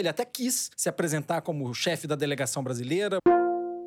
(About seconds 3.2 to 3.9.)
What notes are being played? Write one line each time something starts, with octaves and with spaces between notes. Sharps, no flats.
F4